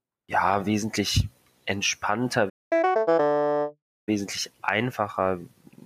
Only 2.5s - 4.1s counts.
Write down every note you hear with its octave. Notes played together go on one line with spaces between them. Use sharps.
E4
F#4
A3
E3
D3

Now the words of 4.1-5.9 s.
wesentlich einfacher,